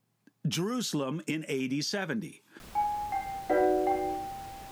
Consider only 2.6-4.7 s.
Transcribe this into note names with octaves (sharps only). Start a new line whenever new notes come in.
G#5
G5
D#4 F#4 B4 D5 F#5
G5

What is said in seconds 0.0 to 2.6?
Jerusalem in AD 70.